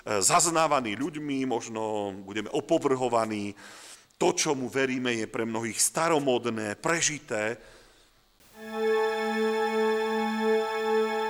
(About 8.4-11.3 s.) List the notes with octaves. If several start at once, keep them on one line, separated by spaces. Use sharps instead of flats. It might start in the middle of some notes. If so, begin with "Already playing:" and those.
A3 A4 G#5 A6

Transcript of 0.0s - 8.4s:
zaznávaní ľuďmi, možno budeme opovrhovaní. To, čo mu veríme, je pre mnohých staromodné, prežité,